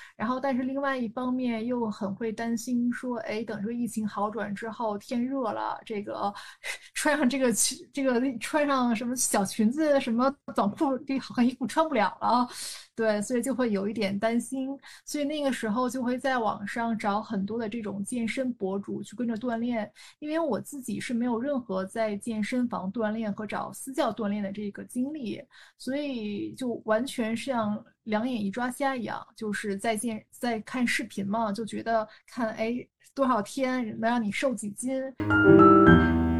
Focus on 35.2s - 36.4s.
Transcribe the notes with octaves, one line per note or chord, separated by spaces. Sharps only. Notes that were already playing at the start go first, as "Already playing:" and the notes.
Already playing: G#2
F6
E3 G3
E6
E2 G6